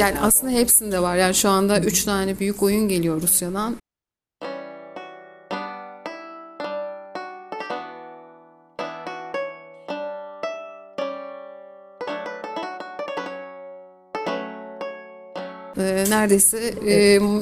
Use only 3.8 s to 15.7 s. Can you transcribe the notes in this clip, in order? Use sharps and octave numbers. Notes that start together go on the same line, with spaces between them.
E3 G3 C#4
F#4
G3 B3 D4
E4
G3 D4
F#4
A4
G4
E3 B3 D4 F#4
E3 B3 D4 E4
F#4
C#5
G3 D4
E5
G3 C#4 D5
B4
F#3 A3 D4 C#5
B4
A4
E4
F#4
F#4
D5
C#5
F#3 C#4 B4
C#5
A4
F#3 A3 C#4 B4
C#5
F#3 A3 C#4